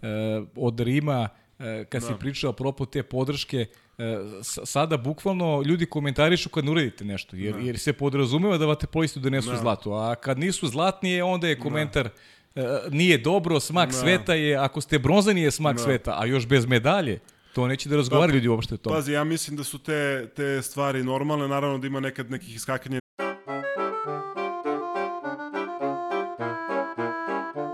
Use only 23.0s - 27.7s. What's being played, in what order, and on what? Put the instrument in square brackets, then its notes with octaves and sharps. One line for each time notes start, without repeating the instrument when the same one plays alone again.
[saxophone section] G3 C#4 E4 G4
[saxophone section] C#3 [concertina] E5
[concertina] C#5
[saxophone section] G3 C#4 E4 G4 [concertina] A4
[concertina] A4
[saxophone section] D3 [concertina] G4
[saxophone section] G3 C#4 G4 [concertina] F4
[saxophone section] D3 [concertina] F4
[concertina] G4
F4
[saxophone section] G3 C#4 G4
[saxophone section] C#3 [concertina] D4
[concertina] D4
[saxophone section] G3 C#4 E4 G4 [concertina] D4
[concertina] F4
[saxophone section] C#3 [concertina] F4
[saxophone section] G3 C#4 E4 G4
[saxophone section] A#2 [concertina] E4
[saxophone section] G3 A#3 C#4
[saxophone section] A#2 [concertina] E4
[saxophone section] G3 A#3 C#4
[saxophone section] D3 [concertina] F4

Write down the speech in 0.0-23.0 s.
e, od Rima, e, kad da. si pričao apropo te podrške, e, sada bukvalno ljudi komentarišu kad ne uradite nešto, jer, da. jer se podrazumeva da vate polistu donesu da. zlato, a kad nisu zlatni, onda je komentar da. e, nije dobro, smak da. sveta je, ako ste bronzani je smak da. sveta, a još bez medalje, To neće da razgovaraju pa, ljudi uopšte to. Pazi, ja mislim da su te, te stvari normalne, naravno da ima nekad nekih iskakanja